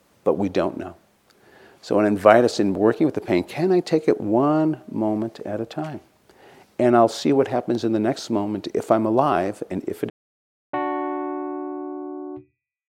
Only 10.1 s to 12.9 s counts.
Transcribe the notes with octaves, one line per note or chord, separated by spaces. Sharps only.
D4 F#4